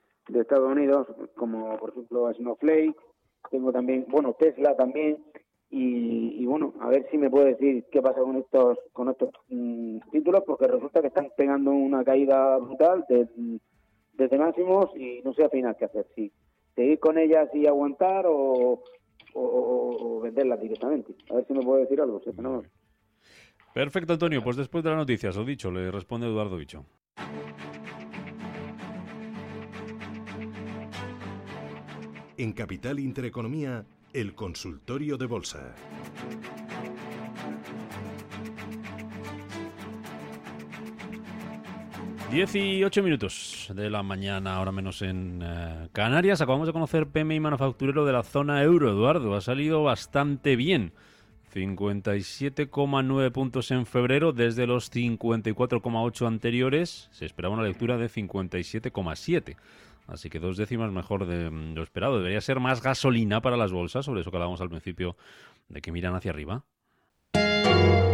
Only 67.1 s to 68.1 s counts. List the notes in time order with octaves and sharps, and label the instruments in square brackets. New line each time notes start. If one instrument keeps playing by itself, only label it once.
[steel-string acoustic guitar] G#3 [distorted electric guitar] F5
[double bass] F#2 [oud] E3 F4 F#4